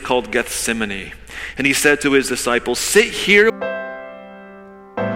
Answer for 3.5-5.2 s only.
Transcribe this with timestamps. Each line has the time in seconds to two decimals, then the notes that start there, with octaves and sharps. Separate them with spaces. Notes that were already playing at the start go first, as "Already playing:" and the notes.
Already playing: G3 C4
3.61 C5 E5
4.97 A2 G3 B3 C5 E5